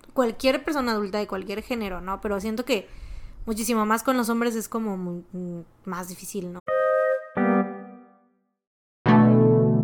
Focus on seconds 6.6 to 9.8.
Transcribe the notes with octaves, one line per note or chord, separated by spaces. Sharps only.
C5 D#5
G3 A#3 B3 G4
B2 D3 E3 A3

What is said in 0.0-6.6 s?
cualquier persona adulta de cualquier género, ¿no? Pero siento que muchísimo más con los hombres es como muy- mm, más difícil, ¿no?